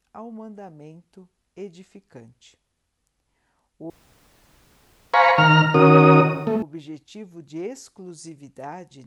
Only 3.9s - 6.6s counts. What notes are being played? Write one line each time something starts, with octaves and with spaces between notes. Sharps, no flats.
C5 F5 G#5 A#5 B5 C#6
D#3 A#5 F6
D#3 C#4 F#4 A#4 D#6
A3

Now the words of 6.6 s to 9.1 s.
objetivo de exclusividade,